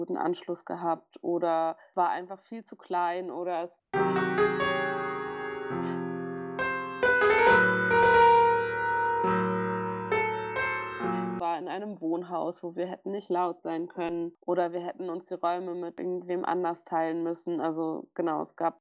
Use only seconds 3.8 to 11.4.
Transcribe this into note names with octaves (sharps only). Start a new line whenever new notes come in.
C3 D#3 F#3 G4
F#4
G#4
C#5
C3 F3
C5
B4
G#4
A4
A#4
A2 F#3 B4
A#4
B4
A#4
A2 F#3
A4
C5
A#2 F#3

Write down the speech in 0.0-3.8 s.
guten Anschluss gehabt oder war einfach viel zu klein oder es